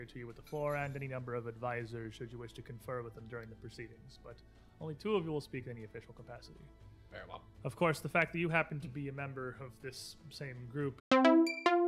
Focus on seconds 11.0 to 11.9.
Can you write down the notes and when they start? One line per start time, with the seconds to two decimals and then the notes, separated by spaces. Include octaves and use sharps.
11.11 C4
11.25 E4
11.47 D7
11.66 F4